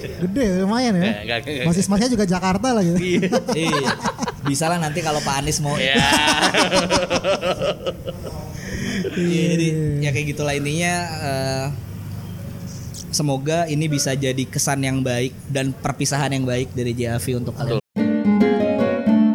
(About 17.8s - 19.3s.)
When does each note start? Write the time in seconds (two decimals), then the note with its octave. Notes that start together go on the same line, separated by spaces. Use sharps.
17.96 A3 A#3 D4
18.25 G#3
18.40 A#3 C4 F4 G#4
18.60 C#4 D#5
18.78 A#3 F#4 B4 C#5
19.06 A3 D4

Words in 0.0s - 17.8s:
Gede lumayan ya. Basis masnya juga Jakarta lah gitu. Iya. Bisa lah nanti kalau Pak Anies mau. ya Iya, jadi ya kayak gitulah intinya eh, semoga ini bisa jadi kesan yang baik dan perpisahan yang baik dari JAV untuk kalian.